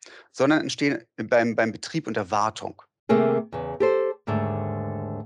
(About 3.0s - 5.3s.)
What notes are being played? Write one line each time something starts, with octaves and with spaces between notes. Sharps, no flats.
C3 D#3 A3 A#3 G#4
E2 C#3
G4 A4 C5
D#2 G#2 D3 A3